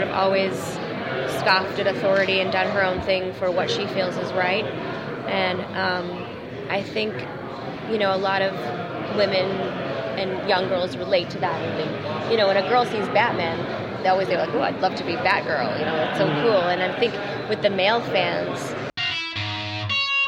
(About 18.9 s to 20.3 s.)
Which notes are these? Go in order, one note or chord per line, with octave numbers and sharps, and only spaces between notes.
F#4 F5
E4
G#2
C#5